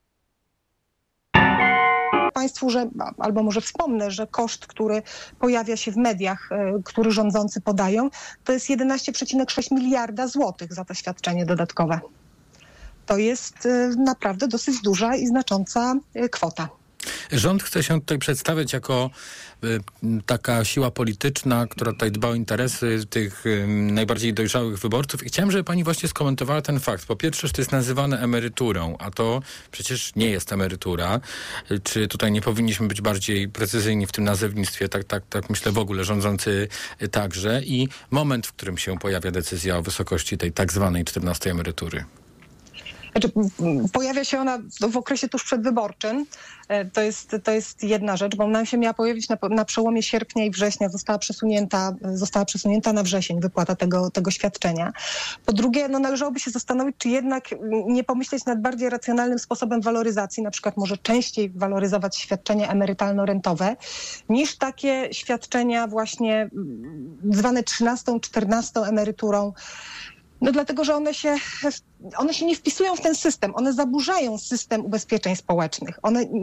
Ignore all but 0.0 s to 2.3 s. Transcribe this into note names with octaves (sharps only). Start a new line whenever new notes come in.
F#3 G3 C4 A5 A#5
A#4 F#5 C6
D4 F4 G#4